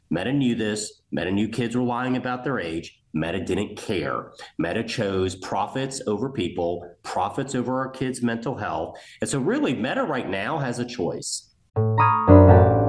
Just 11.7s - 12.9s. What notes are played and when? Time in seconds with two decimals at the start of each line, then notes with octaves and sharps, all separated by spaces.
11.76 A2
11.98 A#5 B5 C#6 D#6 F6 G#6
12.27 F#2 D4 C5 B5
12.47 A1 F#4 G4 A5 D6